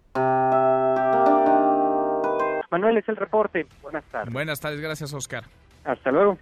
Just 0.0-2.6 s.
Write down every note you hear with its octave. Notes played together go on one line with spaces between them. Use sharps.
C3
E5
G4
A#3
D4
D#3
B4
C5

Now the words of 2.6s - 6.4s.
Manuel es el reporte. Buenas tardes. Buenas tardes, gracias Oscar. Hasta luego.